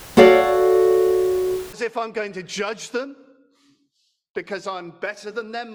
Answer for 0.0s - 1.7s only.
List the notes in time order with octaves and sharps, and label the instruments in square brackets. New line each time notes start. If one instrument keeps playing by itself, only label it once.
[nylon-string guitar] F#4 A4 C#5 D5 F5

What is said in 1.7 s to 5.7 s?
as if I'm going to judge them because I'm better than them